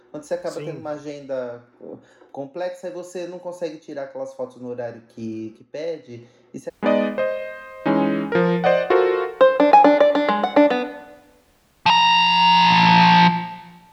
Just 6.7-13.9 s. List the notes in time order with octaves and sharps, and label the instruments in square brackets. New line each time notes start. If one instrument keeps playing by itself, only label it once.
[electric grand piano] G#3 B3 D#4 D5 D#5
C5 D#5
E3 G#3 C#4 D#4
F3 A#4
C5 D5 D#5 F#5
F4 F#4 A4 A#4 C5 F#5
[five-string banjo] C5
D4
G#5
D4
D5
D4
G#3
F#5
D4
B3
[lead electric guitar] F3 A#5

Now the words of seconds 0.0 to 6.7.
Quando você acaba Sim. tendo uma agenda complexa e você não consegue tirar aquelas fotos no horário que, que pede, e você